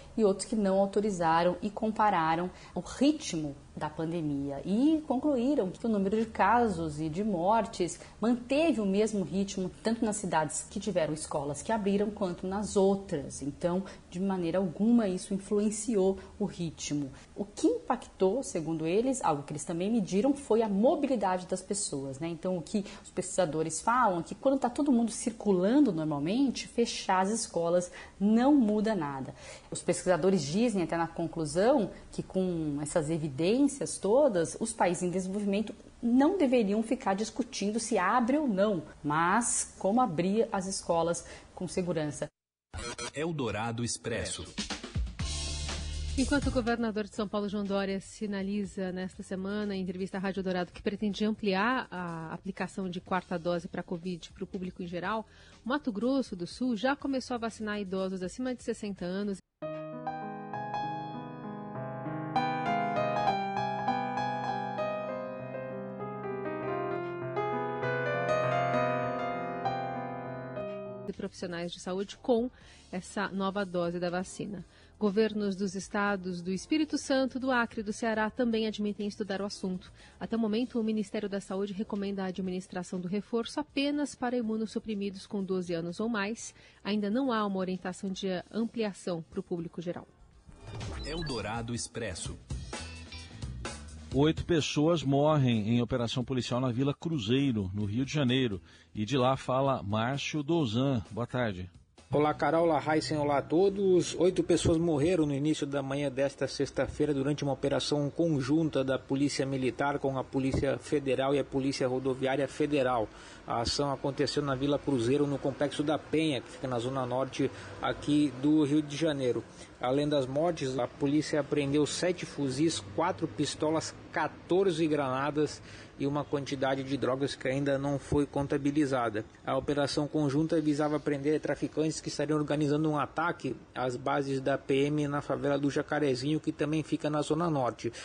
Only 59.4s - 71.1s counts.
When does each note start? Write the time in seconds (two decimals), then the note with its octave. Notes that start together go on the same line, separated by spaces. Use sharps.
59.62 D#3 D#5
59.93 B3
60.07 G5
60.22 G#3
60.53 C3 G#5
60.74 G#5
60.83 D#3
61.14 B3
61.44 G#3
61.75 C3
62.05 D#3
62.36 B3 G5
62.66 G#3 F5
62.96 C3 D#5
63.16 G#5
63.27 G3 G5
63.57 C3 G#5
63.79 G#5
63.87 B3 G5
64.17 C3 G#5
64.44 G#5
64.48 G3 G5
64.78 C3 D#5
65.09 B3 C5
65.39 C3
65.54 C5
65.70 G3
66.00 C3 G#4
66.23 G4
66.30 B3
66.45 D#4
66.60 C3 G4
66.68 F4
66.91 F3 F4
67.22 C3
67.36 G#4
67.52 B3
67.82 C3 B4
68.06 D5
68.13 F3
68.29 D#5
68.43 C3
68.51 F5
68.73 B3 D#5
69.03 C3
69.19 F5
69.34 F3
69.64 C3 G5
69.95 B3
70.25 C3
70.56 G3 D#5
70.86 B2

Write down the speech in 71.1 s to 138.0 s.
e profissionais de saúde com essa nova dose da vacina. Governos dos estados do Espírito Santo, do Acre e do Ceará também admitem estudar o assunto. Até o momento, o Ministério da Saúde recomenda a administração do reforço apenas para imunossuprimidos com 12 anos ou mais. Ainda não há uma orientação de ampliação para o público geral. Eldorado Expresso. Oito pessoas morrem em operação policial na Vila Cruzeiro, no Rio de Janeiro. E de lá fala Márcio Dozan. Boa tarde. Olá, Carol, olá, Heisen, olá a todos. Oito pessoas morreram no início da manhã desta sexta-feira durante uma operação conjunta da Polícia Militar com a Polícia Federal e a Polícia Rodoviária Federal. A ação aconteceu na Vila Cruzeiro, no Complexo da Penha, que fica na zona norte aqui do Rio de Janeiro. Além das mortes, a polícia apreendeu sete fuzis, quatro pistolas, 14 granadas e uma quantidade de drogas que ainda não foi contabilizada. A operação conjunta visava prender traficantes que estariam organizando um ataque às bases da PM na favela do Jacarezinho, que também fica na zona norte.